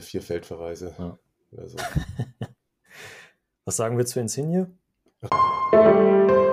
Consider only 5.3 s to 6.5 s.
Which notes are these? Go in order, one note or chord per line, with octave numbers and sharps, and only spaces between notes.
C6
A3
G3
C5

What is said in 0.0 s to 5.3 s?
vier Feldverweise Ja. oder so. Was sagen wir zu Insigne? Ach